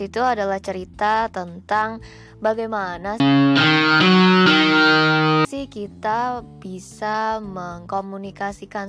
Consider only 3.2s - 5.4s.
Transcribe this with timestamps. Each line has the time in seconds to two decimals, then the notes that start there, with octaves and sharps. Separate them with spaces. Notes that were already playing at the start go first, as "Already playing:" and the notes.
Already playing: C#3
3.57 D#3
4.01 F#3
4.47 D#3